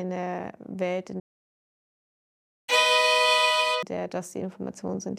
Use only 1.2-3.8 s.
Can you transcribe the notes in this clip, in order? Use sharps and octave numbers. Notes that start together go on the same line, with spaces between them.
B4 D#5